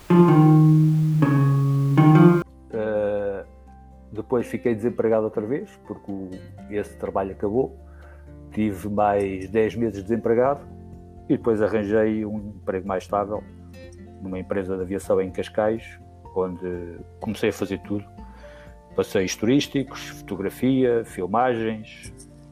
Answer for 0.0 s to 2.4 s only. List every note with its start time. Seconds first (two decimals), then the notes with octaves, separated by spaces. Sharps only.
0.10 F3
0.28 D#3
1.22 C#3
1.98 D#3
2.15 F3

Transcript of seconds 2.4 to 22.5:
Uh, depois fiquei desempregado outra vez, porque o, esse trabalho acabou. Tive mais 10 meses desempregado e depois arranjei um emprego mais estável numa empresa de aviação em Cascais, onde comecei a fazer tudo. Passeios turísticos, fotografia, filmagens